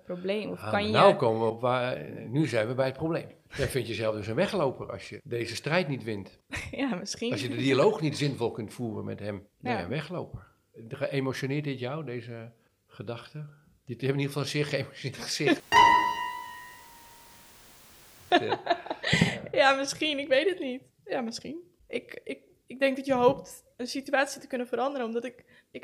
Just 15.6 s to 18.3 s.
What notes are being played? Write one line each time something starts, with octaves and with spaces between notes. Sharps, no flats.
A#5 B5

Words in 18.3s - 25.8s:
eh. Ja, misschien. Ik weet het niet. Ja, misschien. Ik, ik, ik denk dat je hoopt een situatie te kunnen veranderen, omdat ik, ik